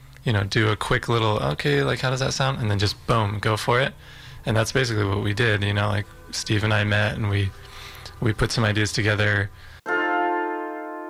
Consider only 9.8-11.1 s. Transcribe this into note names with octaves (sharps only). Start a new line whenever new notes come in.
D#4 F4 A4 C5